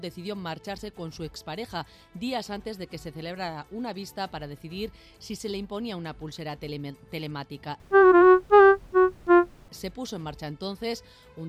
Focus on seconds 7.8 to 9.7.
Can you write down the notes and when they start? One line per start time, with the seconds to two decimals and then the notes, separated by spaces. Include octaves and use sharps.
7.93 G4
8.04 F#4
8.13 F4
8.22 F#4
8.52 G#4
8.61 G4
8.95 F#4
9.29 F4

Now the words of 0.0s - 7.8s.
decidió marcharse con su expareja, días antes de que se celebrara una vista para decidir si se le imponía una pulsera telemática.